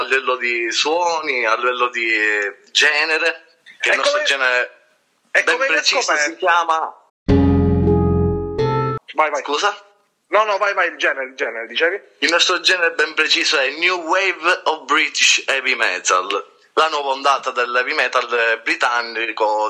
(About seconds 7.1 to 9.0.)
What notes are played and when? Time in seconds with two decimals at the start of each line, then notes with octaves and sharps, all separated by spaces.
7.29 F1 F2 G3 C#4 G#4
7.83 E4 G#4
8.58 C3 A4